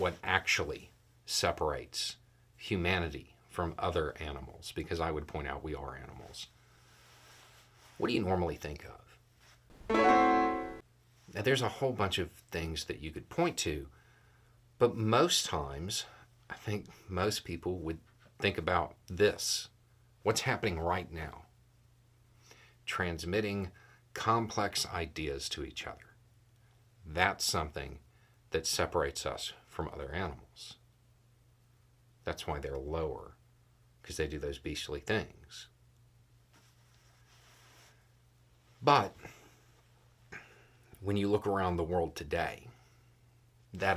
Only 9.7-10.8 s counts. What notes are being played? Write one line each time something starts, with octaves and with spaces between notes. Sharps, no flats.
A3 C4 E4 F#4 C#5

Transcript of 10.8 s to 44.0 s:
Now, there's a whole bunch of things that you could point to, but most times, I think most people would think about this what's happening right now? Transmitting complex ideas to each other. That's something that separates us from other animals. That's why they're lower, because they do those beastly things. But when you look around the world today, that